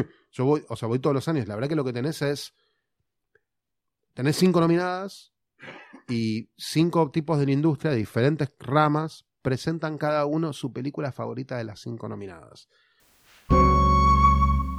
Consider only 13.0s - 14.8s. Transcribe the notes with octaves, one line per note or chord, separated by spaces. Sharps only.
C#2 F#3 C4 C#6